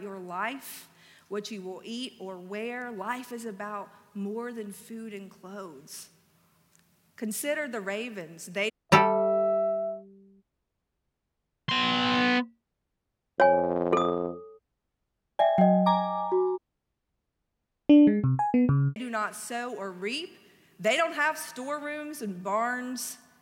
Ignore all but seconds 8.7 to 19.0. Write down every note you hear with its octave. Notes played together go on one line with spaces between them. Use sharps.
G3 G4 A4 E5
B3 C6
F2 C#5 G#5
A4 D#6
D5 E5 G5 G#5
F#3 D#5 G5
G#5 A#5 D6
F#4
D4
G#3
C3
G#5
B3
C#3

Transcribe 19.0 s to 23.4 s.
do not sow or reap, they don't have storerooms and barns,